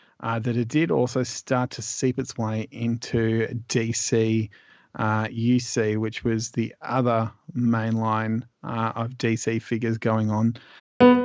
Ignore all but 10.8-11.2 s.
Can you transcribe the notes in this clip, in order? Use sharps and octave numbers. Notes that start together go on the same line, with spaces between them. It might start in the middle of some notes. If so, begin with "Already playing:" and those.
B3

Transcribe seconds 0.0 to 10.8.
uh, that it did also start to seep its way into DC uh, UC, which was the other main line uh, of DC figures going on